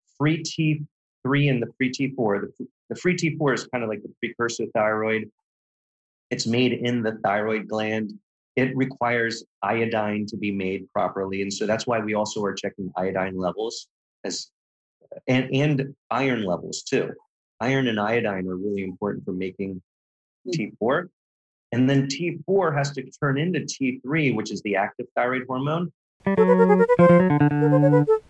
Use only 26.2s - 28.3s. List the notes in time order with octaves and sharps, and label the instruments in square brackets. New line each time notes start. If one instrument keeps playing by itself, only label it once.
[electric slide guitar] G3
[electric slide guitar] F#3 [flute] A4
[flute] B4
A#4
G#4
A#4
B4
[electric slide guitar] F3 [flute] C5
[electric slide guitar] F3
F#3
D3
D3
D3
[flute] A#4
C5
C#5
B4
A4